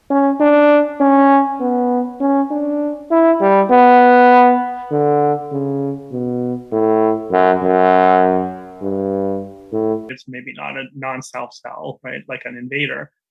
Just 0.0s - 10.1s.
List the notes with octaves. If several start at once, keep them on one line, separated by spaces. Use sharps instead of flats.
C#4
D4
C#4
B3
C#4
D4
E4
G3
B3
D3
C#3
B2
A2
F#2
F#2
G2
A2